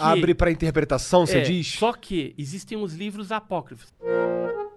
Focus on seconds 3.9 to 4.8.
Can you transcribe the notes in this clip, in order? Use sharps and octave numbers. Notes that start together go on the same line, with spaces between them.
A#2 F3 A#4
A#4
G#4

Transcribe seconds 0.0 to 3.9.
Abre pra interpretação, você É, diz? Só que existem os livros apócrifos.